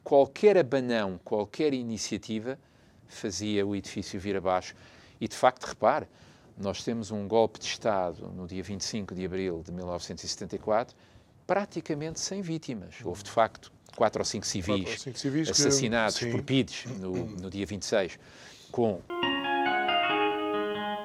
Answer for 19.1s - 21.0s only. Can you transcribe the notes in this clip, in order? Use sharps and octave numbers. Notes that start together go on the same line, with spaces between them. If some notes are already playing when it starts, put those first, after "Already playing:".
Already playing: F4
C#4 A#5
F4 G#5
G#3 F#5
D#4 F5
F#4
D#4 G#4
D#4
G#3
G#3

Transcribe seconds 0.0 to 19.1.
qualquer abanão, qualquer iniciativa fazia o edifício vir abaixo. E, de facto, repare, nós temos um golpe de Estado no dia 25 de abril de 1974, praticamente sem vítimas. Houve, de facto, quatro ou cinco civis, ou cinco civis assassinados que... por PIDES no, no, dia 26, com